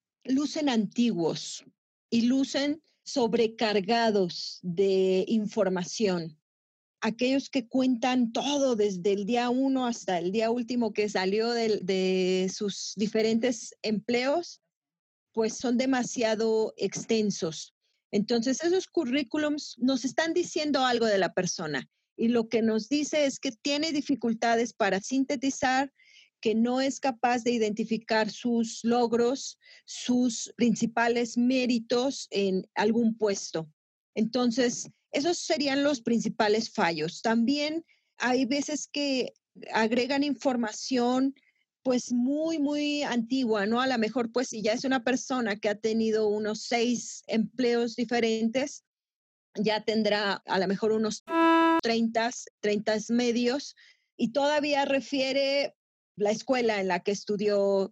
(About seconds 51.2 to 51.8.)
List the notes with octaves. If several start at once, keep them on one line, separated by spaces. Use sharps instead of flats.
E4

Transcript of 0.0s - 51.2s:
lucen antiguos y lucen sobrecargados de información aquellos que cuentan todo desde el día uno hasta el día último que salió de, de, sus diferentes empleos, pues son demasiado extensos. Entonces, esos currículums nos están diciendo algo de la persona y lo que nos dice es que tiene dificultades para sintetizar, que no es capaz de identificar sus logros, sus principales méritos en algún puesto. Entonces, esos serían los principales fallos. También hay veces que agregan información pues muy, muy antigua, ¿no? A lo mejor pues si ya es una persona que ha tenido unos seis empleos diferentes, ya tendrá a lo mejor unos